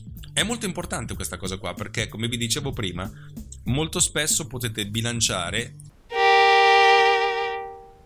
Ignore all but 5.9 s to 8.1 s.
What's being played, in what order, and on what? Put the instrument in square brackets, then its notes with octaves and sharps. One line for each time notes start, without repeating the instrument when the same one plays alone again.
[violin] G4 A#4